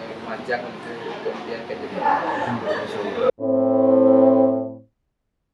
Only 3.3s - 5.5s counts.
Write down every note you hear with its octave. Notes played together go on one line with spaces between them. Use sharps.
A2 C4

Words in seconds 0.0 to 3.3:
Lumajang untuk kemudian ke Jepang.